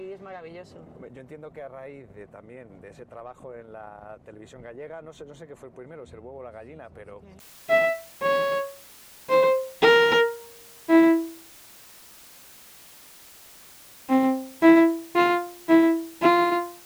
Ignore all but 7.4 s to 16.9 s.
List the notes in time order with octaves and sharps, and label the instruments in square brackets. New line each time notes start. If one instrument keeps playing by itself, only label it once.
[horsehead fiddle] E5
C#5
C5
A#4
E4
C4
E4
F4
E4
F4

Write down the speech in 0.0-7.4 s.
Y es maravilloso. Yo entiendo que a raíz de, también de ese trabajo en la televisión gallega, no sé, no sé qué fue primero, si el huevo o la gallina, pero